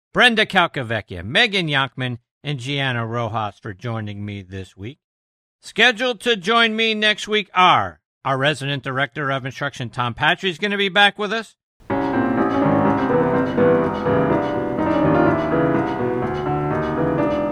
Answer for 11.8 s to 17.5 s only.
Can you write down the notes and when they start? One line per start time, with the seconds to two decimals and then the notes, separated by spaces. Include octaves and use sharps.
11.90 C2 C#4
12.13 A#2 C4
12.37 A1 C#4
12.54 C#4
12.61 G#2 D#3 D4
12.76 D4
12.85 C2 C#4
12.98 C4
13.09 C3 E3 B3
13.22 B3
13.33 G1 C4
13.57 G2 E3 B3
13.82 E1
14.06 D#2 C#3 E3
14.30 C2 D4
14.54 B2
14.78 F1 D#4
14.86 D4
14.94 C#4
15.02 D#2 D#3 D4
15.14 F4
15.26 D#2 E4
15.51 C#3 E3
15.74 C2
15.99 B2
16.22 D2
16.46 D3
16.71 D#2 D#4
16.95 C#3 E3
17.18 E1 D4